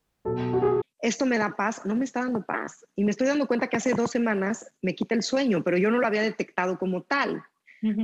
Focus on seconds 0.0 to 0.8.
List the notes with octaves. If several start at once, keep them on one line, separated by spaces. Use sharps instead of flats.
B2 F#3 A4
F#4
G#4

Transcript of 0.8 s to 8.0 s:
esto me da paz, no me está dando paz. Y me estoy dando cuenta que hace dos semanas me quita el sueño, pero yo no lo había detectado como tal.